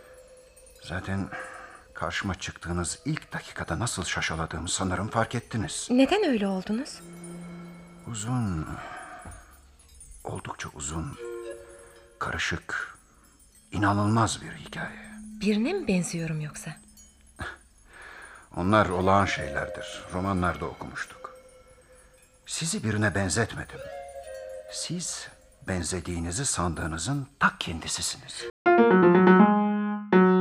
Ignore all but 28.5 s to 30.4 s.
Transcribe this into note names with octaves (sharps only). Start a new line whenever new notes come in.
F4
A#3
F#3
F3
F#3
F#3
G#3
F#3